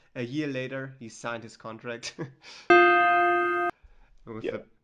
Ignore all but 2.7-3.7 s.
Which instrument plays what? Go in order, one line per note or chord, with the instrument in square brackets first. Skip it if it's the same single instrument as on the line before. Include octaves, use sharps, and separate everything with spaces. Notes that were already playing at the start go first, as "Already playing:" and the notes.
Already playing: [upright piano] F4 [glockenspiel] D#6 G6 C7 E7 G7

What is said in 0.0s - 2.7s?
a year later he signed his contract